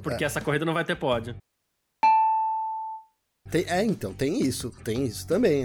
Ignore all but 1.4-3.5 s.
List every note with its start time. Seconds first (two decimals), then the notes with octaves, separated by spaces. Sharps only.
2.03 A5